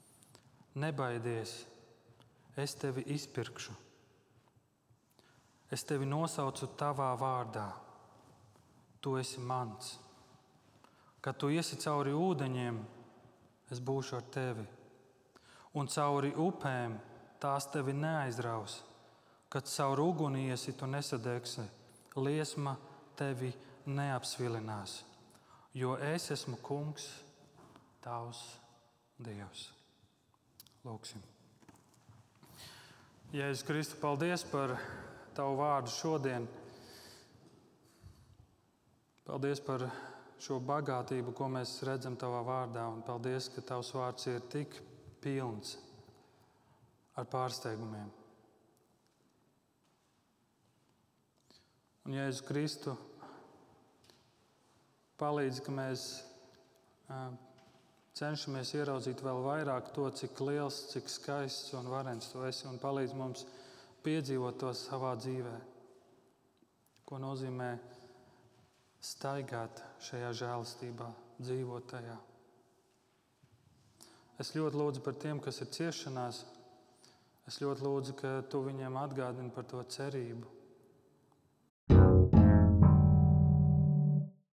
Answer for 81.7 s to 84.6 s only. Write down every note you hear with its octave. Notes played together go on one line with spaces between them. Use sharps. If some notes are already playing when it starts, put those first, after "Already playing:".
F1 B1 F#2
F1 G#2 E3
D3 F#3 G3